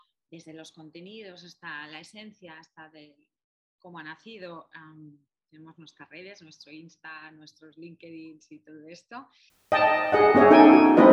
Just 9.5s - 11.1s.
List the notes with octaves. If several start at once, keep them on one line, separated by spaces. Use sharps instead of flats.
D#5 G5 A5
G#4 D#5 F#5
B3 C#4 G#4 C#5 E5
D#4 A4 G5 G#5
F#4
A3 C4 E4 B4 D#5